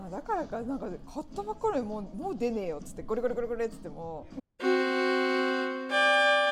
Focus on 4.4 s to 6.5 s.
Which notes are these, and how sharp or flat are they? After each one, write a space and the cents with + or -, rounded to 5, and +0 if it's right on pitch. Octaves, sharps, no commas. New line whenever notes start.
C4 +0 F#4 +0
D5 +0 G5 +35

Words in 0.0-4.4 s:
あだからかなんか買ったばっかりもうもう出ねえよっつってゴリゴリゴリゴリっつっても